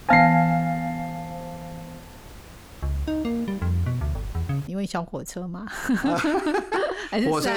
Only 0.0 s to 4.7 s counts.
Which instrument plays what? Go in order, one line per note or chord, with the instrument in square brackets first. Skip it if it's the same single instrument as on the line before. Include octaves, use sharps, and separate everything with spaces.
[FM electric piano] E3 B3 C5 [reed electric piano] F5 G#5 [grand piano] A5 A#6 C7
[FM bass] C#2
D#4
A#3
G3
F2
B2
D2
G1
E2
C#3